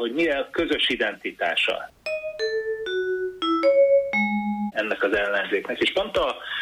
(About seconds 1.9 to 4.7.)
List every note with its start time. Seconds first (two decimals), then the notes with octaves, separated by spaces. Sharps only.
2.06 D#5
2.39 A4
2.86 F#4
3.42 E4
3.63 C#5
4.13 G#3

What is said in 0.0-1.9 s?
hogy mi a közös identitása